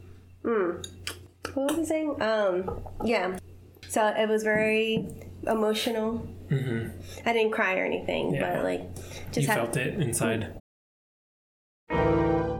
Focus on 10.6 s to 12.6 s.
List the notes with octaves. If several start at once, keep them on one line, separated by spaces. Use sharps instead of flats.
A1 D2 E3 D#4 E4 A#4 B4 G5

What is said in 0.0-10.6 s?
what was I saying? Um, yeah. So it was very emotional. Mm-hmm. I didn't cry or anything, Yeah. but like you just had, felt it inside.